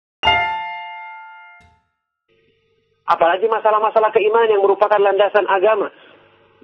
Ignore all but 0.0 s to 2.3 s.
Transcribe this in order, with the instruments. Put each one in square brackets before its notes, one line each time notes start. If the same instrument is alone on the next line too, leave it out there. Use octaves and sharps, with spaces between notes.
[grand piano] F5 A5 F7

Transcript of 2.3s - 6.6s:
Apalagi masalah-masalah keimanan yang merupakan landasan agama.